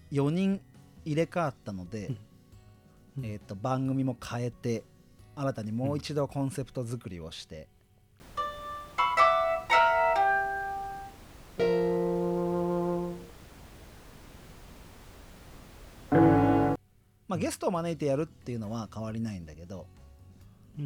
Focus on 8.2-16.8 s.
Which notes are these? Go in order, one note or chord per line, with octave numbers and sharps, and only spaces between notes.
D5
F5 B5 C#6 E6
E5 F#5 D6
A#4 E5 F#5 A#5
G4
F3 A#4 E5
G#1 D3 E3 C#4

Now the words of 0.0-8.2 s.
4人 入れ替わったので、うん。えー、と番組も変えて新たにもう一度コンセプト作りをして、